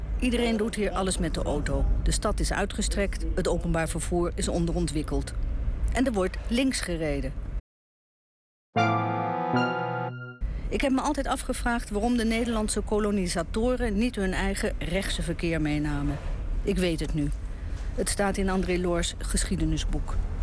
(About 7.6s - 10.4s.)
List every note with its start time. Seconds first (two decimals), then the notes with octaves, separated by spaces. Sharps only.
8.76 A2 E3 F3 B3 F5 D6
9.53 B2 F6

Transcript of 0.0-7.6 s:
Iedereen doet hier alles met de auto. De stad is uitgestrekt, het openbaar vervoer is onderontwikkeld. En er wordt links gereden.